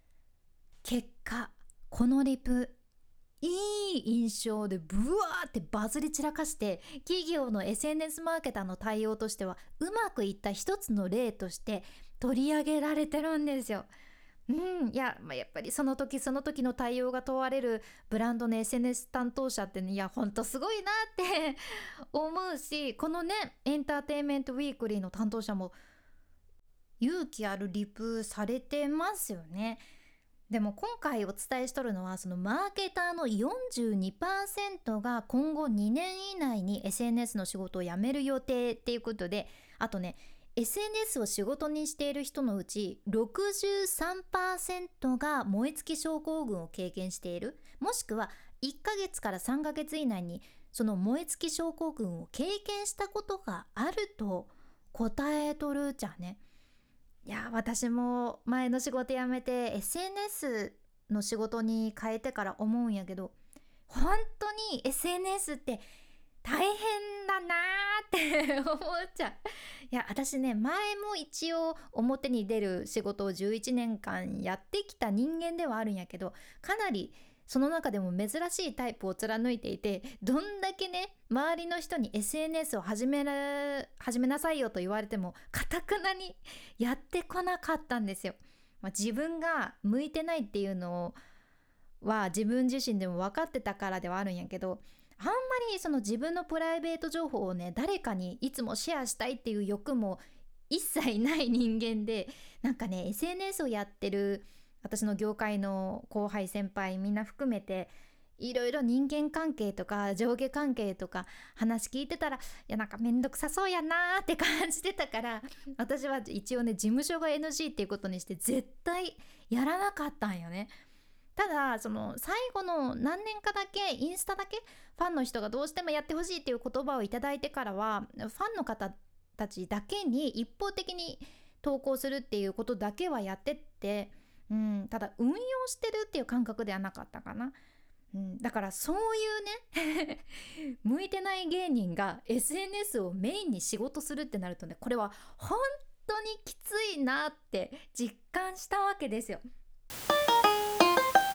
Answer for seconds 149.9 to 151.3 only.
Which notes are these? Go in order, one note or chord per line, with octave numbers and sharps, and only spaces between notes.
D5
A#4
G#4
F4
C5
G5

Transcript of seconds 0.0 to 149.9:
結果このリプい い印象でブワーってバズり散らかして企業の SNS マーケターの対応としてはうまくいった一つの例として 取り上げられてるんですよ。うん、いや、まあ、やっぱりその時その時の対応が問われるブランドの SNS 担当者ってねいやほんとすごいなって 思うしこのねエンターテインメントウィークリーの担当者も勇気あるリプされてますよね。でも今回お伝えしとるのはそのマーケターの42%が今後2年以内に SNS の仕事を辞める予定っていうことであとね SNS を仕事にしている人のうち63%が燃え尽き症候群を経験しているもしくは 1ヶ月から3ヶ月以内に その燃え尽き症候群を経験したことがあると答えとるじゃね。いや私も前の仕事辞めて SNS の仕事に変えてから思うんやけど 本当に SNS って 大変だなーって 思っちゃう。いや私ね前も一応表に出る仕事を11年間やってきた人間ではあるんやけどかなり その中でも珍しいタイプを貫いていてどんだけね周りの人に SNS を始める始めなさいよと言われてもかたくなに やってこなかったんですよ。まあ、自分が向いてないっていうのは自分自身でも分かってたからではあるんやけどあんまりその自分のプライベート情報をね誰かにいつもシェアしたいっていう欲も一切ない人間で なんかね SNS をやってる 私の業界の後輩先輩みんな含めていろいろ人間関係とか上下関係とか話聞いてたらいやなんかめんどくさそうやなーって感じてたから 私は一応ね事務所が NG っていうことにして絶対 やらなかったんよね。ただその最後の何年かだけインスタだけファンの人がどうしてもやってほしいっていう言葉を頂いてからはファンの方たちだけに一方的に投稿するっていうことだけはやってって、うん、ただ運用してるっていう感覚ではなかったかな。うん、だからそういうね 向いてない芸人が SNS をメインに仕事するってなるとねこれは本 当にきついなって実感したわけですよ。